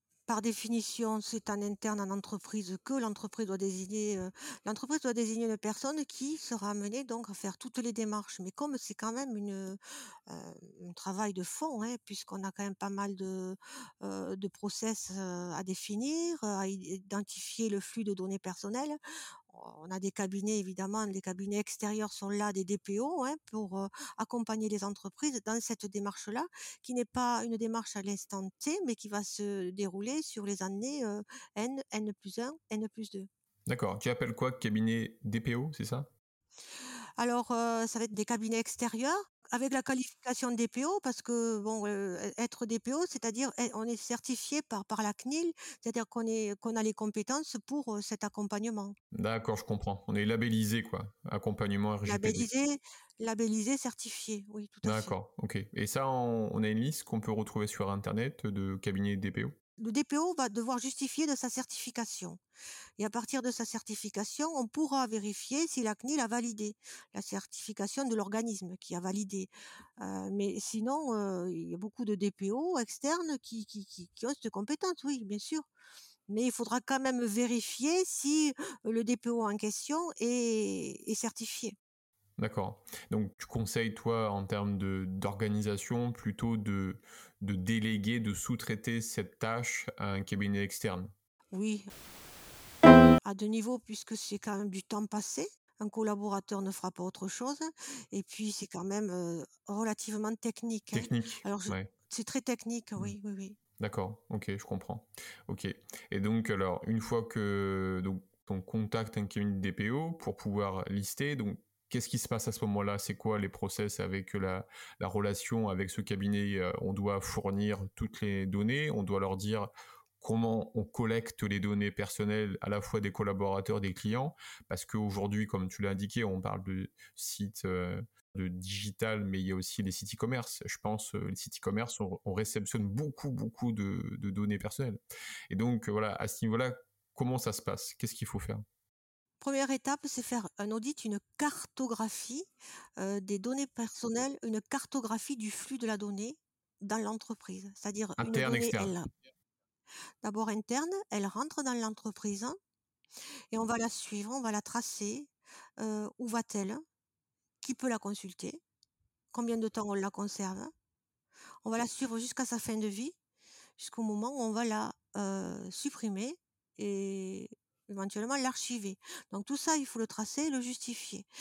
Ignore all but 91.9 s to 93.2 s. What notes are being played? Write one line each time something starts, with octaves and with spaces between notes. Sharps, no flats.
E2 C4 E4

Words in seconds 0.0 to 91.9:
par définition, c'est en interne en entreprise que l'entreprise doit désigner euh, l'entreprise doit désigner une personne qui sera amenée donc à faire toutes les démarches. Mais comme c'est quand même une euh, un travail de fond, hein, puisqu'on a quand même pas mal de euh, de process à définir, à identifier le flux de données personnelles, on a des cabinets, évidemment, les cabinets extérieurs sont là, des DPO, hein, pour euh, accompagner les entreprises dans cette démarche-là, qui n'est pas une démarche à l'instant T, mais qui va se dérouler sur les années euh, N, N plus 1, N plus 2. D'accord. Tu appelles quoi cabinet DPO, c'est ça? Alors, euh, ça va être des cabinets extérieurs avec la qualification DPO parce que bon, euh, être DPO, c'est-à-dire eh, on est certifié par par la CNIL, c'est-à-dire qu'on est qu'on a les compétences pour euh, cet accompagnement. D'accord, je comprends. On est labellisé quoi, accompagnement RGPD. Labellisé, labellisé, certifié, oui, tout à fait. D'accord, ok. Et ça, on, a une liste qu'on peut retrouver sur internet de cabinets DPO le DPO va devoir justifier de sa certification. Et à partir de sa certification, on pourra vérifier si la CNIL a validé la certification de l'organisme qui a validé. Euh, mais sinon, euh, il y a beaucoup de DPO externes qui, ont cette compétence, oui, bien sûr. Mais il faudra quand même vérifier si le DPO en question est, est certifié. D'accord. Donc tu conseilles, toi, en termes d'organisation, plutôt de, de déléguer, de sous-traiter cette tâche à un cabinet externe? Oui,